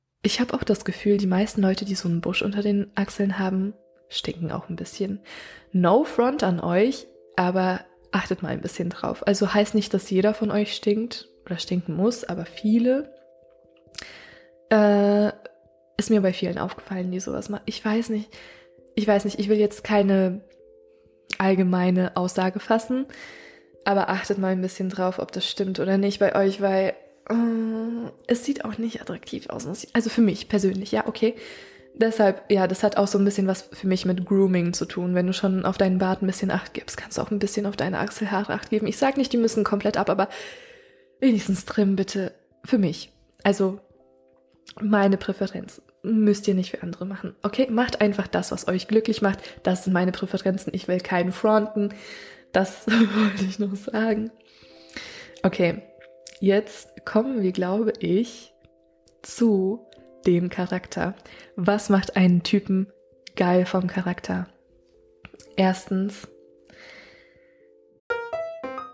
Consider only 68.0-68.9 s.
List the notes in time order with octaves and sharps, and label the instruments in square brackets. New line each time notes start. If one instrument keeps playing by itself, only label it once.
[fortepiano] A#4
E5
C4
D#6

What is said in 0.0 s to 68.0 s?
ich habe auch das Gefühl, die meisten Leute, die so einen Busch unter den Achseln haben, stinken auch ein bisschen. No front an euch, aber achtet mal ein bisschen drauf. Also heißt nicht, dass jeder von euch stinkt oder stinken muss, aber viele. Äh, ist mir bei vielen aufgefallen, die sowas machen. Ich weiß nicht, ich weiß nicht, ich will jetzt keine allgemeine Aussage fassen, aber achtet mal ein bisschen drauf, ob das stimmt oder nicht bei euch, weil äh, es sieht auch nicht attraktiv aus. Also für mich persönlich, ja, okay. Deshalb, ja, das hat auch so ein bisschen was für mich mit Grooming zu tun. Wenn du schon auf deinen Bart ein bisschen Acht gibst, kannst du auch ein bisschen auf deine Achselhaare Acht geben. Ich sag nicht, die müssen komplett ab, aber wenigstens trimmen bitte für mich. Also meine Präferenz. Müsst ihr nicht für andere machen. Okay, macht einfach das, was euch glücklich macht. Das sind meine Präferenzen. Ich will keinen fronten. Das wollte ich noch sagen. Okay, Jetzt kommen wir, glaube ich, zu dem Charakter. Was macht einen Typen geil vom Charakter? Erstens,